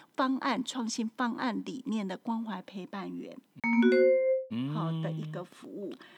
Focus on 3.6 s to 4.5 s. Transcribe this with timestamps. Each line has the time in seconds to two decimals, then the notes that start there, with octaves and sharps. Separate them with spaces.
3.64 A#3
3.73 B3
3.83 F#4
3.92 C5